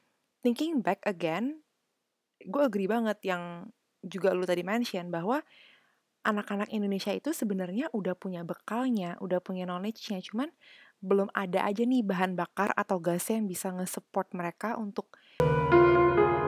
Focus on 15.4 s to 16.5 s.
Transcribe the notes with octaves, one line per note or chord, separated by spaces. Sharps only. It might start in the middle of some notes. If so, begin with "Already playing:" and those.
Already playing: D#2 C#3 A#4 B4
F4
F4
G#4